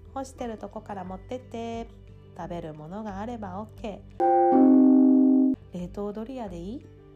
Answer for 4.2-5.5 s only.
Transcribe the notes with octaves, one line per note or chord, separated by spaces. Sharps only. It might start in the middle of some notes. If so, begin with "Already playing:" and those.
Already playing: F4 C5 G5
C4 D#4 G4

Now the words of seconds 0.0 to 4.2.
干してるとこから持ってって 食べるものがあれば OK